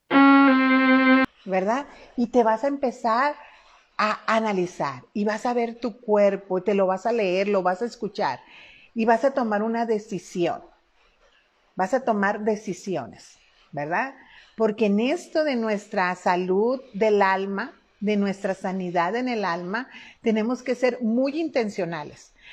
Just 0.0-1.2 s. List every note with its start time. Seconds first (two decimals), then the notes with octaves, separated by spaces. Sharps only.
0.11 C#4
0.49 C4